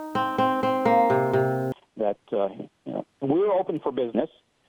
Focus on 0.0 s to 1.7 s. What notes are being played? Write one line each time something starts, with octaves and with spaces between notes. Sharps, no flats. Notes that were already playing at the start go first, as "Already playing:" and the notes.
Already playing: D#4
C4
C4
C4
A#3
C3
C3